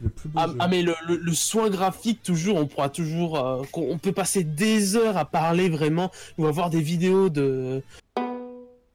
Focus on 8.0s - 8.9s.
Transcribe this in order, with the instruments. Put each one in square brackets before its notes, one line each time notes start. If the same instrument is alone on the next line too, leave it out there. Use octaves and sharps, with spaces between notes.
[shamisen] B3